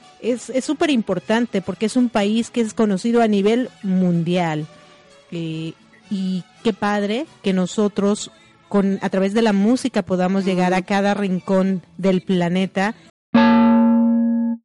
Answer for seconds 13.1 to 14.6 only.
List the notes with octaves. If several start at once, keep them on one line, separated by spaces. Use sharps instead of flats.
A#3 C#5 A5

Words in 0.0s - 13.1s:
es súper importante porque es un país que es conocido a nivel mundial. Eh, y qué padre que nosotros con a través de la música podamos llegar a cada rincón del planeta